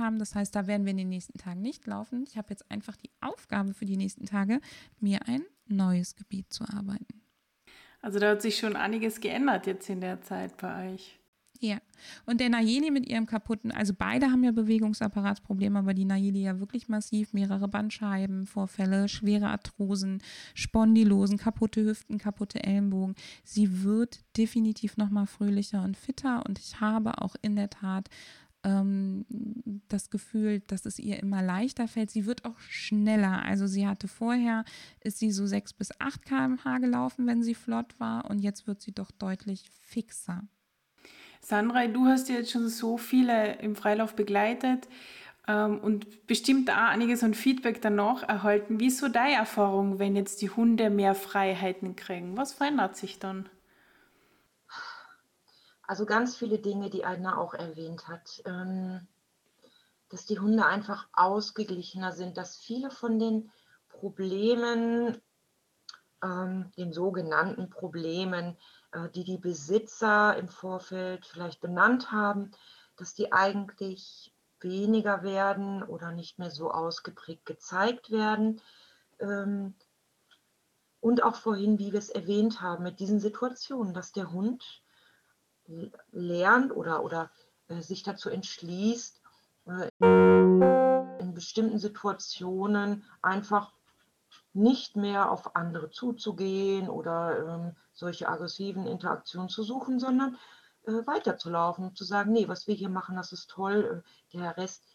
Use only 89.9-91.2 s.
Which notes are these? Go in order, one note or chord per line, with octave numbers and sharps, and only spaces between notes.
F#3 A#4
C4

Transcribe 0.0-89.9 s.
haben. Das heißt, da werden wir in den nächsten Tagen nicht laufen. Ich habe jetzt einfach die Aufgabe für die nächsten Tage, mir ein neues Gebiet zu arbeiten. Also da hat sich schon einiges geändert jetzt in der Zeit bei euch. Ja. Und der Nayeli mit ihrem kaputten, also beide haben ja Bewegungsapparatsprobleme, aber die Nayeli ja wirklich massiv, mehrere Bandscheibenvorfälle, schwere Arthrosen, Spondylosen, kaputte Hüften, kaputte Ellenbogen. Sie wird definitiv nochmal fröhlicher und fitter und ich habe auch in der Tat ähm, das Gefühl, dass es ihr immer leichter fällt. Sie wird auch schneller. Also sie hatte vorher, ist sie so 6 bis 8 km/h gelaufen, wenn sie flott war und jetzt wird sie doch deutlich fixer. Sandra, du hast jetzt schon so viele im Freilauf begleitet ähm, und bestimmt auch einiges an Feedback danach erhalten. Wie ist so deine Erfahrung, wenn jetzt die Hunde mehr Freiheiten kriegen? Was verändert sich dann? Also ganz viele Dinge, die Aina auch erwähnt hat. Ähm, dass die Hunde einfach ausgeglichener sind, dass viele von den Problemen, ähm, den sogenannten Problemen, die die Besitzer im Vorfeld vielleicht benannt haben, dass die eigentlich weniger werden oder nicht mehr so ausgeprägt gezeigt werden. Ähm, und auch vorhin, wie wir es erwähnt haben, mit diesen Situationen, dass der Hund lernt oder, oder äh, sich dazu entschließt, äh,